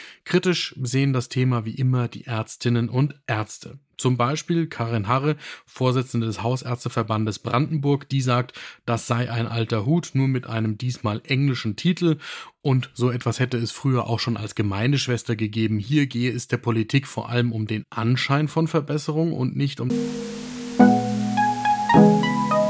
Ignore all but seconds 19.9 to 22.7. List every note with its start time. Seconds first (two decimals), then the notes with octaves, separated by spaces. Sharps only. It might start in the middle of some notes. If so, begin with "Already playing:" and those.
Already playing: D#3 G#3 B3 A#4
20.79 A#2 G#3 B3 F#5
21.37 G#5
21.65 G#5
21.89 A#5
21.94 C#3 E3 G#3 B3 G#5
22.23 B5
22.51 D#5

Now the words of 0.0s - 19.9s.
Kritisch sehen das Thema wie immer die Ärztinnen und Ärzte. Zum Beispiel Karin Harre, Vorsitzende des Hausärzteverbandes Brandenburg, die sagt, das sei ein alter Hut, nur mit einem diesmal englischen Titel und so etwas hätte es früher auch schon als Gemeindeschwester gegeben. Hier gehe es der Politik vor allem um den Anschein von Verbesserung und nicht um